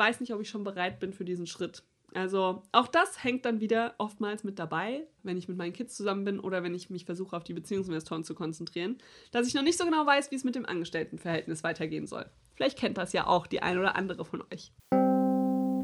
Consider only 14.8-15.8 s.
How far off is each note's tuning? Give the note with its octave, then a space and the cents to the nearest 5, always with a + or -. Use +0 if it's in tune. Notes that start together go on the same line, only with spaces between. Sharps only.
G3 +0 C4 -5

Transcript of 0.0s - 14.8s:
weiß nicht, ob ich schon bereit bin für diesen Schritt. Also auch das hängt dann wieder oftmals mit dabei, wenn ich mit meinen Kids zusammen bin oder wenn ich mich versuche, auf die Beziehungsinvestoren zu konzentrieren, dass ich noch nicht so genau weiß, wie es mit dem Angestelltenverhältnis weitergehen soll. Vielleicht kennt das ja auch die ein oder andere von euch.